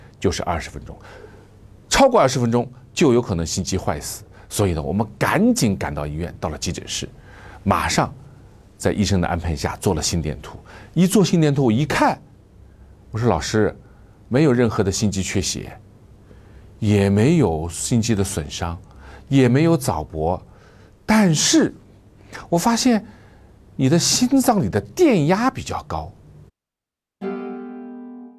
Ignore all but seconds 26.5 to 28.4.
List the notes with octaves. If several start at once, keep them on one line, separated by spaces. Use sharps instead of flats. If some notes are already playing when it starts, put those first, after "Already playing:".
G#3 B3 G4 A4 D#5 F5